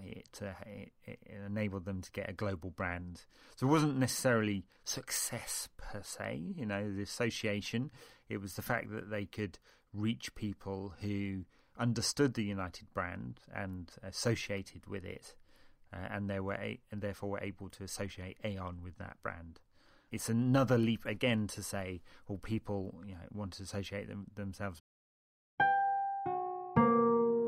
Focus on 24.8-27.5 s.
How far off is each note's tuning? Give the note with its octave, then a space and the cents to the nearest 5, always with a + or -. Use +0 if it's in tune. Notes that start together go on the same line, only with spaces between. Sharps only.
G5 +15
F#4 -25
A#3 +0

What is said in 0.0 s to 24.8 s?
it, uh, it, it, enabled them to get a global brand. So it wasn't necessarily success per se, you know, the association. It was the fact that they could reach people who understood the United brand and associated with it, uh, and they were a- and therefore were able to associate Aon with that brand. It's another leap again to say, well, people you know, want to associate them, themselves